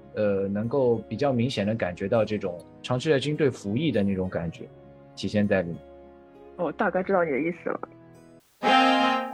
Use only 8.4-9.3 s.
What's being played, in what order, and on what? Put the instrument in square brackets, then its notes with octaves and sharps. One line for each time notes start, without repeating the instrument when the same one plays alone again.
[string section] A#3 C4 D#5 F5 G5 G#5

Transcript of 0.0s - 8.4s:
呃，能够比较明显的感觉到这种长期在军队服役的那种感觉，体现在里面。哦，大概知道你的意思了。